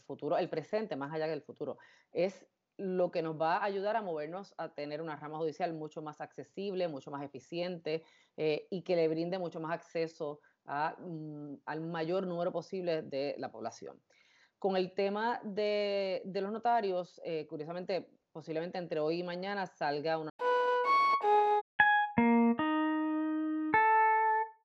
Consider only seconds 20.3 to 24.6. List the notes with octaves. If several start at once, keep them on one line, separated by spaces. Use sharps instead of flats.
B4
C#6
G#4
G#5
A#3
D#4
A4